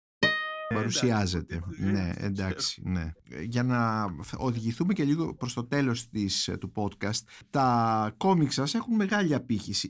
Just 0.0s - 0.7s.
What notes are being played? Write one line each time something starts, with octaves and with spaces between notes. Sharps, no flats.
D#5